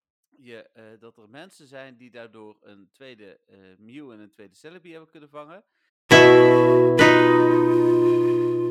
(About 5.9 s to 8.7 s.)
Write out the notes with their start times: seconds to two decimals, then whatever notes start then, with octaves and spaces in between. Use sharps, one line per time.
6.11 B2 E4 F#4 E5
6.99 D#4 F4 B4